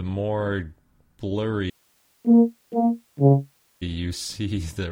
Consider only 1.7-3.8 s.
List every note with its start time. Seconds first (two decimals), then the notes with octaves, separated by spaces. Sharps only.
2.27 A#3
2.73 A#3
3.19 C#3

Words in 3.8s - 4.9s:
you see the